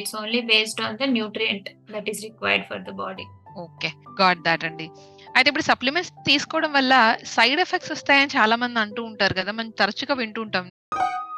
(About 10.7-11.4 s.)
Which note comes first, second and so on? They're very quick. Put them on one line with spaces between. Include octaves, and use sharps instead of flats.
D#6 G5 F#5